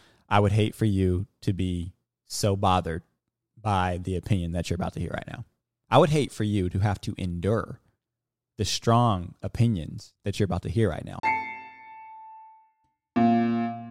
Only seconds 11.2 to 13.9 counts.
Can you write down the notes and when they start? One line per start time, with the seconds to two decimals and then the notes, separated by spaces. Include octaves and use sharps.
11.23 A5 C7 C#7
13.16 A#2